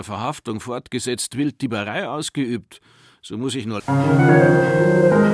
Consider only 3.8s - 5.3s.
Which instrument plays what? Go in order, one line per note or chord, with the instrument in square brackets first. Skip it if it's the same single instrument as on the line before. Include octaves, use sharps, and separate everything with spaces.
[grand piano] C#3 [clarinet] F5
[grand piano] D#3
[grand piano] F3 [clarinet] F#5
[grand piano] D#3 [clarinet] C#5
[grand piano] F3 [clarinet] C5
[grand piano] D#3
F3
F#3
F#3
[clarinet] C5
[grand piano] G#3 [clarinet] A#4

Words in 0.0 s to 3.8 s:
Verhaftung fortgesetzt Wilddieberei ausgeübt, so muss ich nur